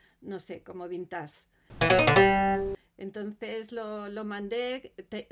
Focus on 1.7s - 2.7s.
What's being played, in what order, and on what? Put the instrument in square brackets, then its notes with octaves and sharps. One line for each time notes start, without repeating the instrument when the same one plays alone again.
[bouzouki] E3
F#3
D#4
D3
G3